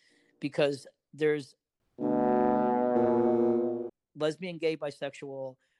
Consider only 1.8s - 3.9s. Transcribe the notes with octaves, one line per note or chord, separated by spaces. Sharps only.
D2 B2
A#2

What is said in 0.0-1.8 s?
because there's